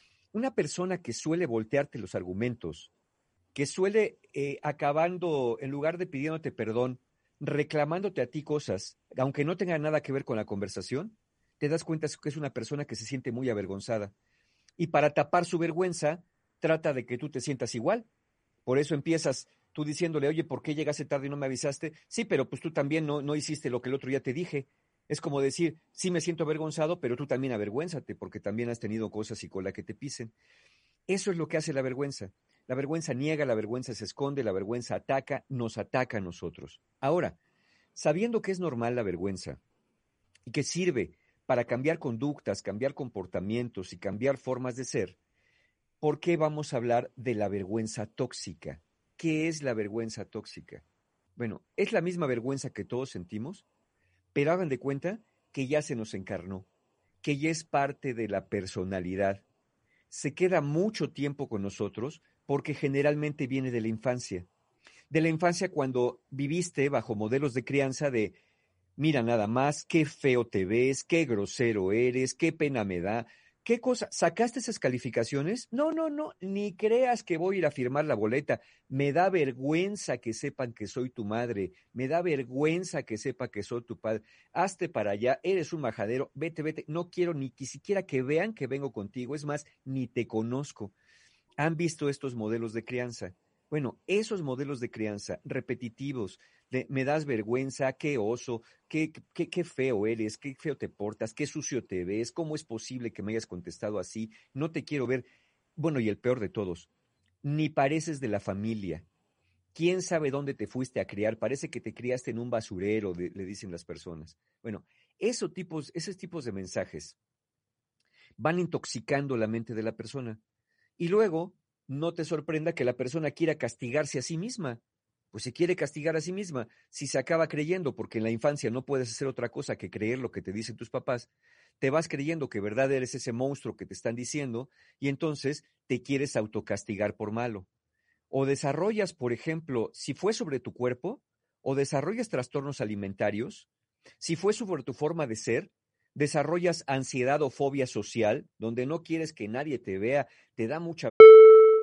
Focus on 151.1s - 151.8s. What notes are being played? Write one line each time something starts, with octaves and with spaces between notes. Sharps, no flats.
A4